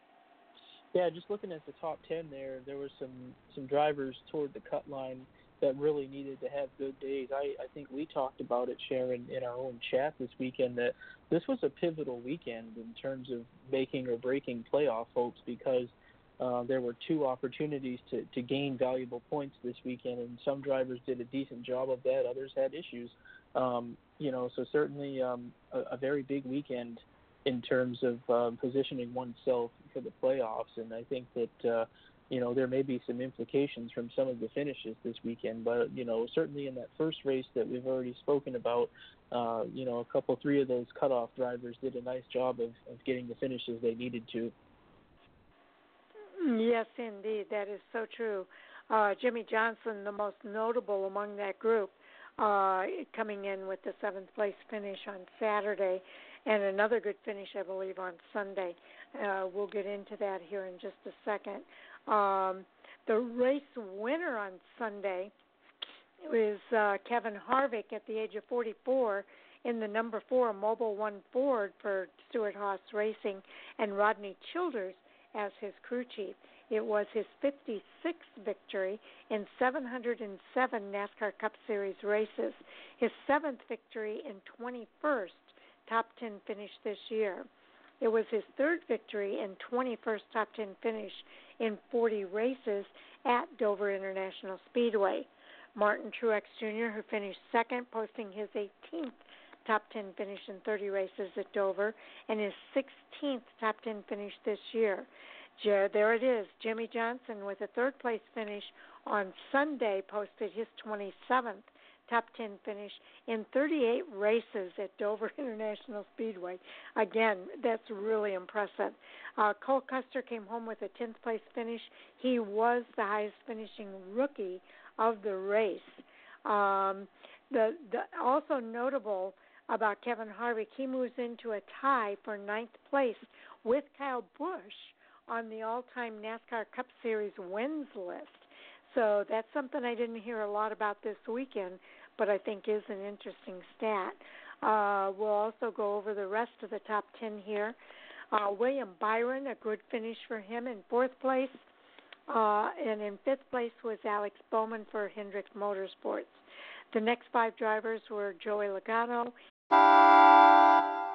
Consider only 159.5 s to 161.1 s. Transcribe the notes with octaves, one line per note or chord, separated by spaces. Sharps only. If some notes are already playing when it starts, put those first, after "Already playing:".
D4 E4 G4 F5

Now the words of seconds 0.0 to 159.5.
Yeah, just looking at the top ten there, there were some some drivers toward the cut line that really needed to have good days. I, I think we talked about it, Sharon, in our own chat this weekend that this was a pivotal weekend in terms of making or breaking playoff hopes because uh, there were two opportunities to, to gain valuable points this weekend, and some drivers did a decent job of that. Others had issues. Um, you know, so certainly um, a, a very big weekend in terms of um, positioning oneself for the playoffs, and I think that. Uh, you know there may be some implications from some of the finishes this weekend but you know certainly in that first race that we've already spoken about uh you know a couple three of those cutoff drivers did a nice job of, of getting the finishes they needed to. Yes indeed. That is so true. Uh jimmie johnson the most notable among that group uh coming in with the seventh place finish on saturday and another good finish, I believe, on Sunday. Uh, we'll get into that here in just a second. Um, the race winner on Sunday was uh, Kevin Harvick at the age of 44 in the number four Mobil One Ford for Stewart-Haas Racing, and Rodney Childers as his crew chief. It was his 56th victory in 707 NASCAR Cup Series races, his seventh victory in 21st top 10 finish this year. It was his third victory and 21st top 10 finish in 40 races at Dover International Speedway. Martin Truex Jr., who finished second, posting his 18th top 10 finish in 30 races at Dover and his 16th top 10 finish this year. There it is. Jimmie Johnson, with a third place finish on Sunday, posted his 27th top 10 finish in 38 races at Dover International Speedway. Again, that's really impressive. Uh, Cole Custer came home with a 10th place finish. He was the highest finishing rookie of the race. Um, the, the also notable about Kevin Harvick, he moves into a tie for ninth place with Kyle Busch on the all-time NASCAR Cup Series wins list. So that's something I didn't hear a lot about this weekend but I think is an interesting stat. Uh, we'll also go over the rest of the top 10 here. Uh, William Byron, a good finish for him in fourth place. Uh, and in fifth place was Alex Bowman for Hendrick Motorsports. The next five drivers were Joey Logano,